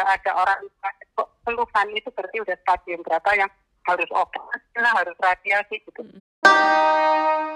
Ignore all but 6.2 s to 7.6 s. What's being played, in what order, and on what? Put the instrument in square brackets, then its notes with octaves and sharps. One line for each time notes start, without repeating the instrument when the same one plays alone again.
[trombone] D#4 [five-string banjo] G4